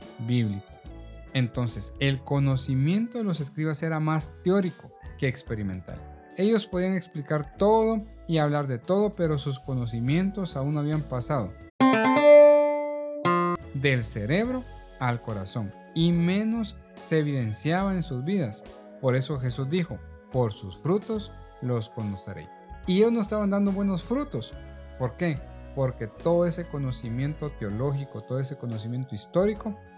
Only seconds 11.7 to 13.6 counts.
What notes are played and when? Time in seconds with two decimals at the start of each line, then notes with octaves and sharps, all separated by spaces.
11.80 C4
11.93 A3
12.04 C4
12.16 D4
13.25 F3